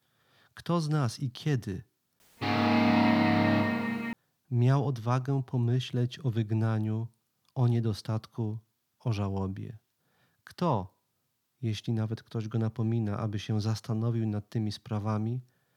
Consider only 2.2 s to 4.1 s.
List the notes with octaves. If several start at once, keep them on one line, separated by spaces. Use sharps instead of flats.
G#2 C#3 A#3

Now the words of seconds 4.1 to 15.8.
miał odwagę pomyśleć o wygnaniu, o niedostatku, o żałobie? Kto, jeśli nawet ktoś go napomina, aby się zastanowił nad tymi sprawami,